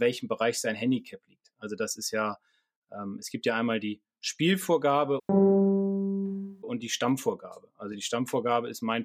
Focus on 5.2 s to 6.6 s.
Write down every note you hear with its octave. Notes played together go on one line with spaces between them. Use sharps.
G3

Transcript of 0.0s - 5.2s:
welchem Bereich sein Handicap liegt. Also das ist ja, ähm, es gibt ja einmal die Spielvorgabe